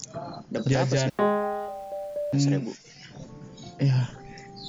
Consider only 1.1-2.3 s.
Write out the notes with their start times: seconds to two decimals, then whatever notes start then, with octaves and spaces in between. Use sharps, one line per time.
1.19 G#3 G5
1.43 G5
1.68 D5
1.92 D5
2.16 D5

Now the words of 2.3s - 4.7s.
sih seribu? ya